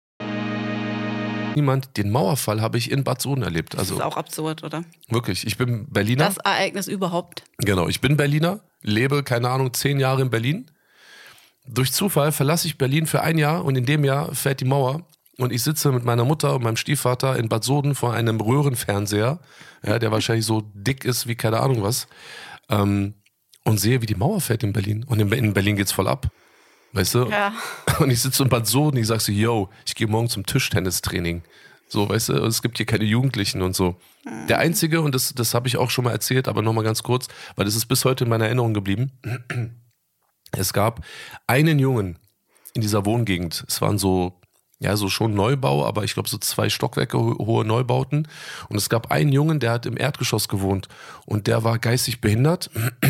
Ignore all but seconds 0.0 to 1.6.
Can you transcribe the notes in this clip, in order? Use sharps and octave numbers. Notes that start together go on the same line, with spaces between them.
A#2 G#3 D#4